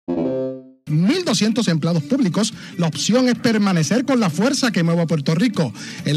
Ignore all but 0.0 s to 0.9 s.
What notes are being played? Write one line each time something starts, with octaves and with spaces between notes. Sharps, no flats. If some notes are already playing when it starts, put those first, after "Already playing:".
F2
E2
C3